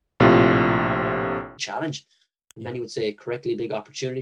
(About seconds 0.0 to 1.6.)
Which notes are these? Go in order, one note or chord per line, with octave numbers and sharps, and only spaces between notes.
A#1 A2 C3 F4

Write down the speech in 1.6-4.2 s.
challenge many would say correctly big opportunity